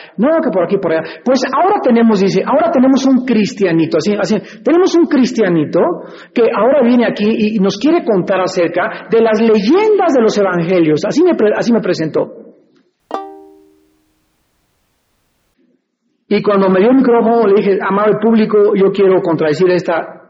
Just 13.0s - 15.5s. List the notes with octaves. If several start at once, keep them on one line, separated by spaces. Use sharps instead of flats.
D#4 G4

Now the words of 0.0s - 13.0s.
no, que por aquí, por allá. Pues ahora tenemos, dice, ahora tenemos un cristianito, así, así, tenemos un cristianito que ahora viene aquí y nos quiere contar acerca de las leyendas de los evangelios. Así me, así me presentó.